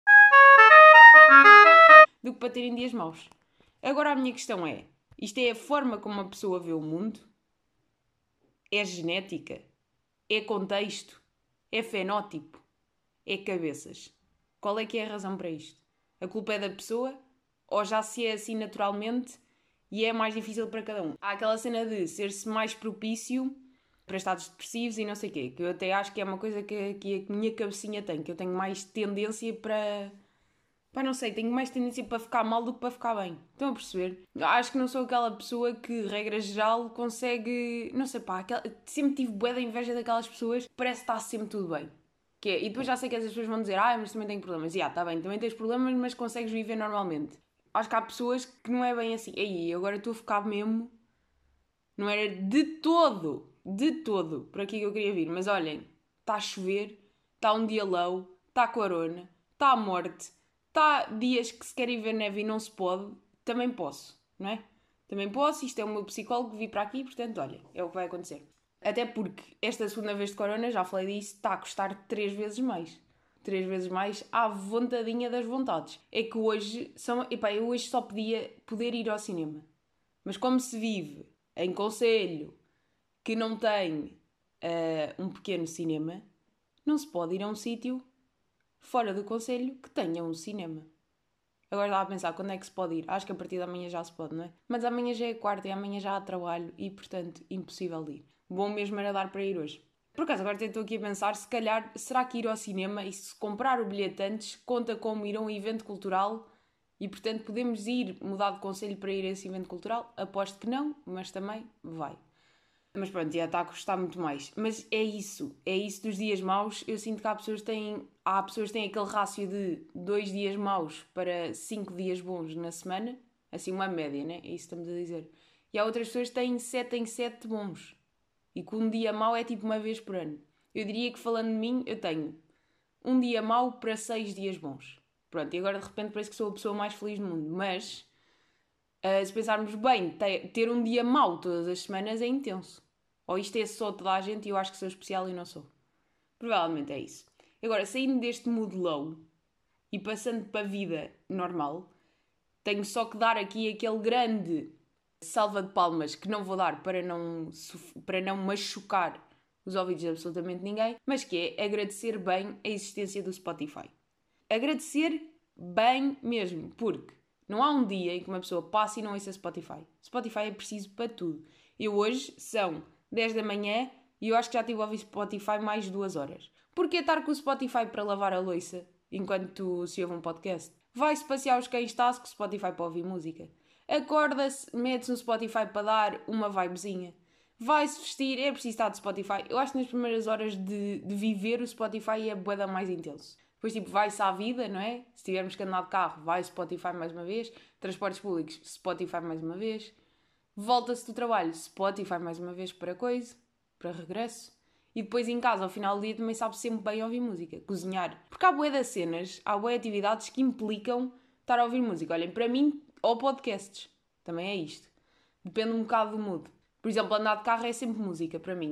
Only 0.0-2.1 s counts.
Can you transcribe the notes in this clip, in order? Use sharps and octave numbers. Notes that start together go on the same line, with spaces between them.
G#5
C#5
A4
D#5
A#5
D#5
C#4
G#4
E5
D#5